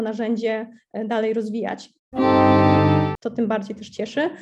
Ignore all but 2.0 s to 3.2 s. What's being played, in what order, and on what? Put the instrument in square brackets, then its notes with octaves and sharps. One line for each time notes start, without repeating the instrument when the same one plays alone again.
[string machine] G2 D3 [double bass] C4 [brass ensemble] D#4 [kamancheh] G4 A4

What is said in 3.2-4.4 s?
To tym bardziej też cieszy.